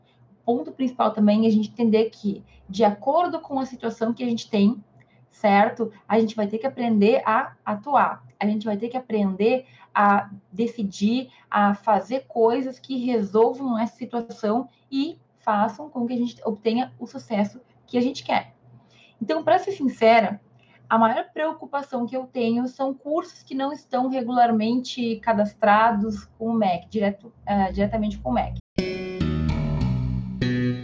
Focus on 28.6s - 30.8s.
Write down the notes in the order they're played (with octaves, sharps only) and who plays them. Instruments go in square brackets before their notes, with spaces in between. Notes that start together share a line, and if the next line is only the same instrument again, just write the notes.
[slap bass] F#3
D#2
D1
B1
B2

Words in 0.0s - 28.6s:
O ponto principal também é a gente entender que, de acordo com a situação que a gente tem, certo? A gente vai ter que aprender a atuar. A gente vai ter que aprender a decidir, a fazer coisas que resolvam essa situação e façam com que a gente obtenha o sucesso que a gente quer. Então, para ser sincera, a maior preocupação que eu tenho são cursos que não estão regularmente cadastrados com o MEC, direto, uh, diretamente com o MEC.